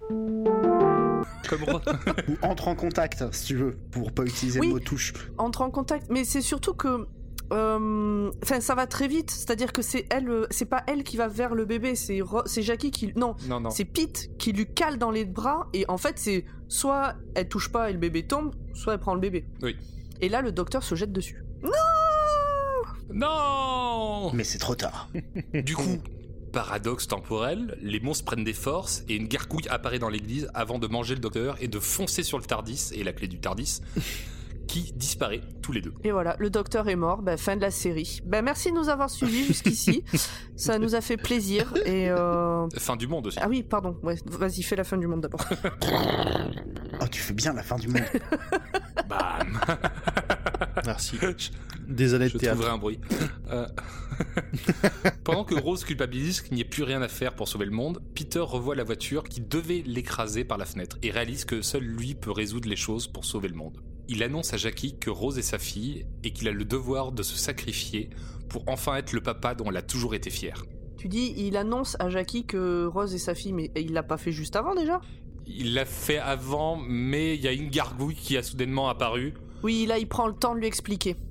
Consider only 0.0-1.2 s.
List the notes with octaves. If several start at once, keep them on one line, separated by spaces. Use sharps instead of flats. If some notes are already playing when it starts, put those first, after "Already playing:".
Already playing: A4
A3
A3
G3 A4
A#3 F4
D#3 G4
A#3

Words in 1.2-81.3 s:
comme Rose... Ou entre en contact, si tu veux, pour pas utiliser Oui. le mot touche. entre en contact. Mais c'est surtout que, euh, enfin, ça va très vite. C'est-à-dire que c'est elle, euh, c'est pas elle qui va vers le bébé, c'est Ro- c'est Jackie qui, non, non, non. c'est Pete qui lui cale dans les bras. Et en fait, c'est soit elle touche pas et le bébé tombe, soit elle prend le bébé. Oui. Et là, le docteur se jette dessus. Non Mais c'est trop tard. Du coup, paradoxe temporel, les monstres prennent des forces et une gargouille apparaît dans l'église avant de manger le docteur et de foncer sur le Tardis et la clé du Tardis qui disparaît tous les deux. Et voilà, le docteur est mort. Ben, fin de la série. Ben, merci de nous avoir suivis jusqu'ici. ça nous a fait plaisir. Et euh... Fin du monde aussi. ah oui, pardon. Ouais, vas-y, fais la fin du monde d'abord. Oh, tu fais bien la fin du monde. Bam Merci. De je théâtre. trouverai un bruit. Euh, Pendant que Rose culpabilise qu'il n'y ait plus rien à faire pour sauver le monde, Peter revoit la voiture qui devait l'écraser par la fenêtre et réalise que seul lui peut résoudre les choses pour sauver le monde. Il annonce à Jackie que Rose est sa fille et qu'il a le devoir de se sacrifier pour enfin être le papa dont elle a toujours été fière. tu dis, il annonce à Jackie que Rose est sa fille, mais il l'a pas fait juste avant déjà? Il l'a fait avant, mais il y a une gargouille qui a soudainement apparu. Oui, là, il prend le temps de lui expliquer.